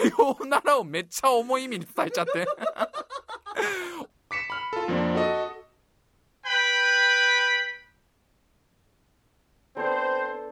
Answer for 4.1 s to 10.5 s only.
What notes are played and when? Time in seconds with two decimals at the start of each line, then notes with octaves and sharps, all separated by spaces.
4.31 D6 B6 C#7 E7
4.50 B5 F6
4.73 F4 A4
4.88 F2 F3 A#3 C4 D4
5.15 F#4 A4 D#5
6.46 B4 G5 B5
9.77 B3 C4 D4 A4 C5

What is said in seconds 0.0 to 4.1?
ようならをめっちゃ重い意味に伝えちゃって。